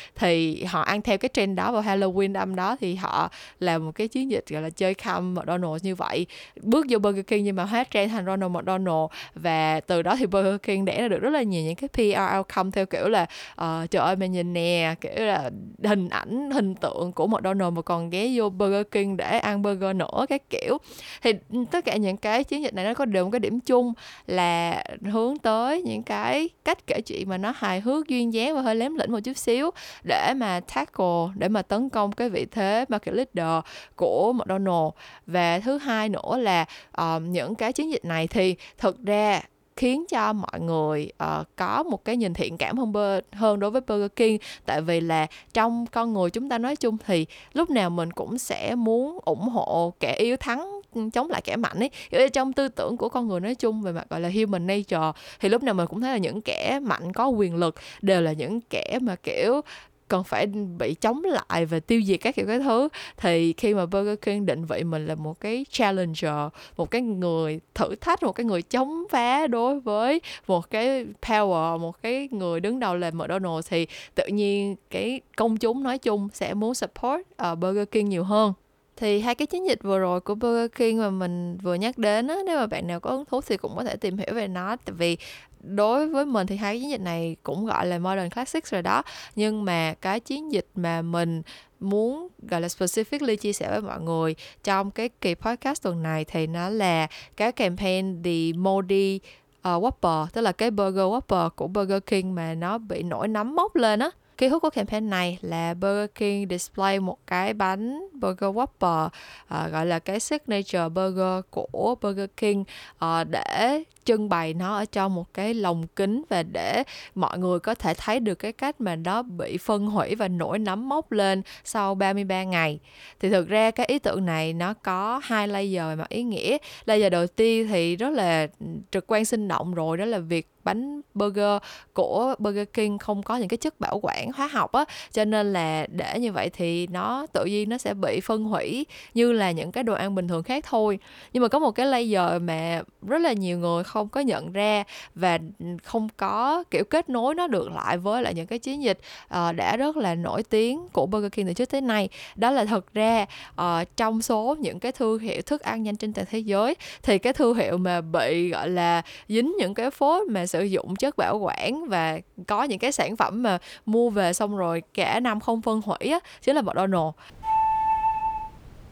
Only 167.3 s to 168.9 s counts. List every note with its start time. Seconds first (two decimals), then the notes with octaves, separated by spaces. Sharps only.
167.43 A5